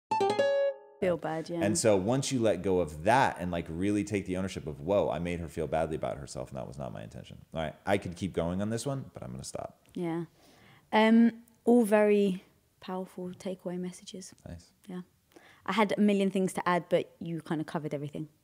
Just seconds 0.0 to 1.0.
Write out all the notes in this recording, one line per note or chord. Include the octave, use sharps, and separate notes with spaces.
A5
G4
G#4
C#5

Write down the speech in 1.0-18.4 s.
Feel bad, yeah. And so once you let go of that and like really take the ownership of, whoa, I made her feel badly about herself and that was not my intention. All right, I could keep going on this one, but I'm going to stop. Yeah. Um, all very powerful takeaway messages. Nice. Yeah. I had a million things to add, but you kind of covered everything.